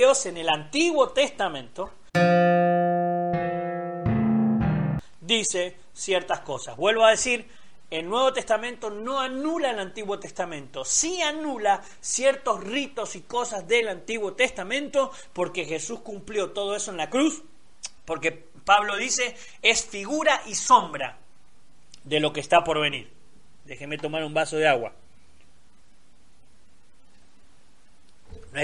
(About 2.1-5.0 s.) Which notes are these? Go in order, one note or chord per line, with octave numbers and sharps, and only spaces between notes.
F3
E3
A2 C#3 A3
C2 D#3 G3